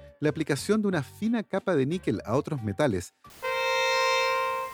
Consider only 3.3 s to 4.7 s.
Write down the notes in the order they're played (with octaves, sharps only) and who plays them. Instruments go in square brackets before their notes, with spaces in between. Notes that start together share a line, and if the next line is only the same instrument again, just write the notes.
[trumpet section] A#4 C5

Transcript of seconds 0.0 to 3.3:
la aplicación de una fina capa de níquel a otros metales